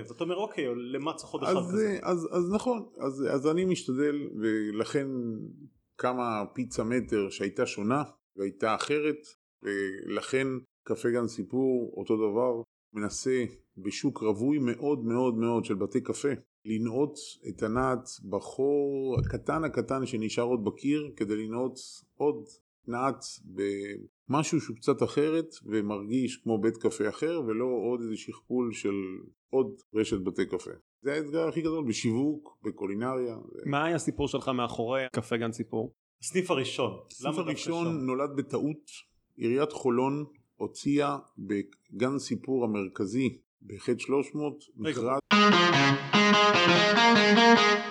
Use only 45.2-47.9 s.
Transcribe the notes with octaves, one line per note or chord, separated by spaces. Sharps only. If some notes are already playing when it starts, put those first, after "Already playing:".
G#3
F3
C#3
G#3
G#3
F3
F3
G#3
A#3
G#3
A#3
G#3